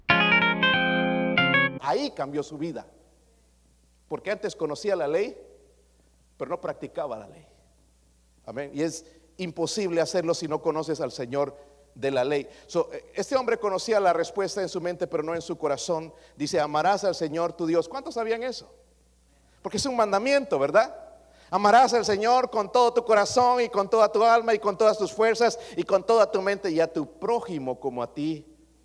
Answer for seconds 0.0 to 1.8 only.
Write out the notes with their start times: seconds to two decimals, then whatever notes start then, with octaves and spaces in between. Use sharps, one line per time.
0.10 F3 G#3 C#4 F4
0.20 G#4
0.32 A#4
0.42 A#4
0.63 C5
0.74 F3 G#3 C4 G5
1.38 C#3 F3 C4 F5
1.54 C#5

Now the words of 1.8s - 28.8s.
Ahí cambió su vida. Porque antes conocía la ley, pero no practicaba la ley. Amén. Y es imposible hacerlo si no conoces al Señor de la ley. este hombre conocía la respuesta en su mente, pero no en su corazón. Dice, amarás al Señor tu Dios. ¿Cuántos sabían eso? Porque es un mandamiento, ¿verdad? Amarás al Señor con todo tu corazón y con toda tu alma y con todas tus fuerzas y con toda tu mente y a tu prójimo como a ti.